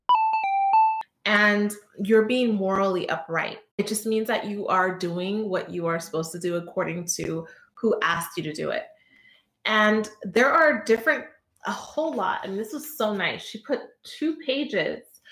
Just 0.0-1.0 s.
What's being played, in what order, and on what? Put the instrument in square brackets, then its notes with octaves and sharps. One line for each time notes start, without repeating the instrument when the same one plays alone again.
[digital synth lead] B5
A5
A5
G5
A5